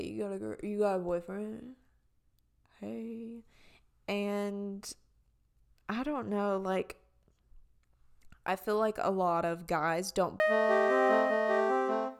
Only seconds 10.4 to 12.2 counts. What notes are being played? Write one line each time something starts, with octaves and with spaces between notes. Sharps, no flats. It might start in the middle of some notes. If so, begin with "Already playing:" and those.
Already playing: D#5
A3
G4
C4
A3
A3
G4
C4
A3